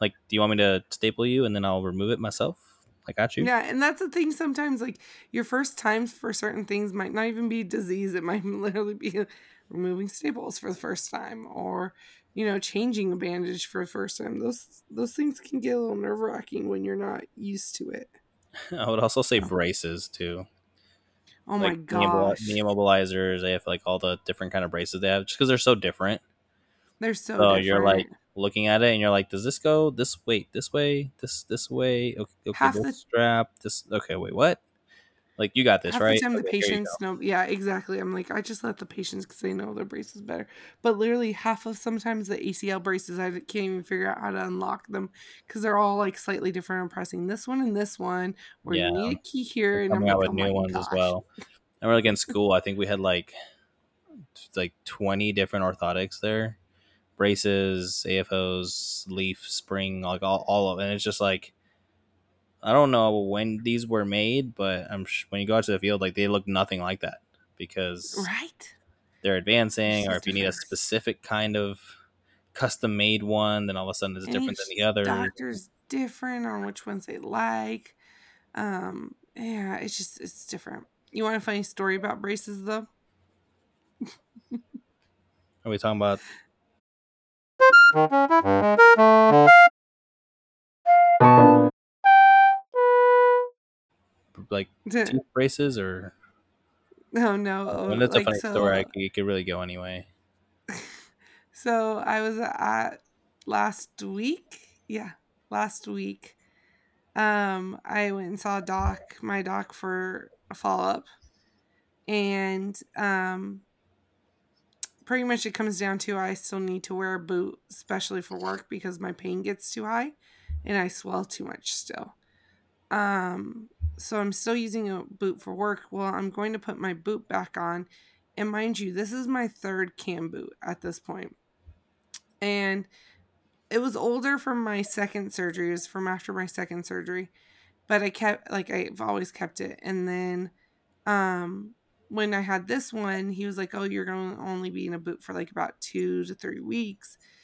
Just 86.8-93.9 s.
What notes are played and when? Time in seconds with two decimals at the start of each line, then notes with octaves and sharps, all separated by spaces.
87.61 C5
87.73 F6
87.95 D#3
88.11 C#4
88.30 E4
88.43 G2
88.61 G#3
88.78 A#4
88.97 A3
89.30 D3
89.47 F5
90.86 F5
91.20 B2 A5 C#6
91.37 A#2 B3 D4
92.05 G5
92.75 B4